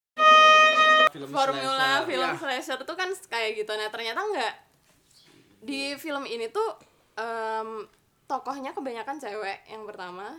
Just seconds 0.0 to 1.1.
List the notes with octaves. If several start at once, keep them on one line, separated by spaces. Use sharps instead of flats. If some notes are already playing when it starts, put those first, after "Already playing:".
D#5
D#5